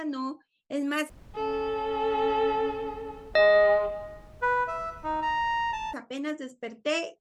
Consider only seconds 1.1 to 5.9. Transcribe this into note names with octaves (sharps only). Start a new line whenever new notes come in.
C#4 A4
G#3 D#5
B4
E5
D#4
A#5
A5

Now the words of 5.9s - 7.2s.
apenas desperté